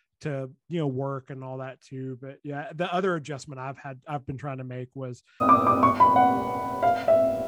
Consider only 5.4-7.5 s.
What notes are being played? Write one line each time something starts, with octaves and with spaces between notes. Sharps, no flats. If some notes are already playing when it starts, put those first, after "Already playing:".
Already playing: D#6 E6
D6
D6
C#6
B5
F#5
F5
E5